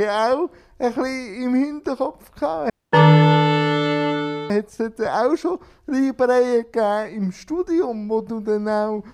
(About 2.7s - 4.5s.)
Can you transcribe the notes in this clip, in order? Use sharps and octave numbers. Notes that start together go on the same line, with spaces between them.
D#3 D4 A4 D6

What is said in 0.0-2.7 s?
auch ein bisschen im Hinterkopf gehabt.